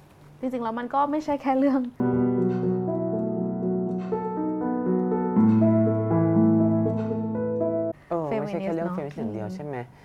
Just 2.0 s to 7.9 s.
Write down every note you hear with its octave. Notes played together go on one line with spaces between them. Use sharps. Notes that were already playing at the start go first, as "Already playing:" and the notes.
Already playing: B2 G3 B3
B2
F#3
F#3
E4
A3
F#3
F#3
F#3
A4
D#4
B3
F#3
A4
A2
E4
A3
E3
A2
E4
A3
A3
B4
E4